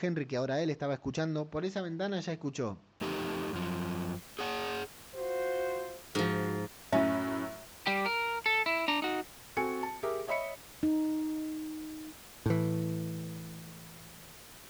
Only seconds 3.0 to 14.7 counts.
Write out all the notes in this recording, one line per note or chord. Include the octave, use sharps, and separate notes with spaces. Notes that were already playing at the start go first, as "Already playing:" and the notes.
F2 A3 D#4 G4
F#2 F3
G#4 C#5 F#5
F4 F#4 C5
G#2 F3 F#4
F#2 A2 C#4 E5
G3 G4
A#4
A4
E4
D4 A#5
D#4 F#4
C4 F#4 A4 G#5 C#7
A5
G4 G#4 A#4 E5
C#5 D#5 E5 B5 C#7
D#4
A2 E3